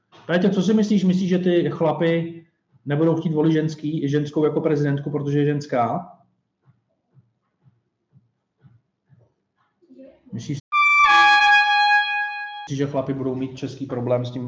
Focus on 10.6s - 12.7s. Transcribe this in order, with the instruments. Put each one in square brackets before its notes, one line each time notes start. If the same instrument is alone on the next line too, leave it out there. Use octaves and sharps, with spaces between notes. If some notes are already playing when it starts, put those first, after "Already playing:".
[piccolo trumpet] D6
G#5
G#5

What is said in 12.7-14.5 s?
si, že chlapi budou mít český problém s tím